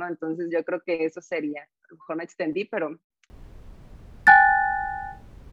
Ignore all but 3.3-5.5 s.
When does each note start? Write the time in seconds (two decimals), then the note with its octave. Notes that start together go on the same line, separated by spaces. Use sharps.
4.27 G5 G#5 F#6 A6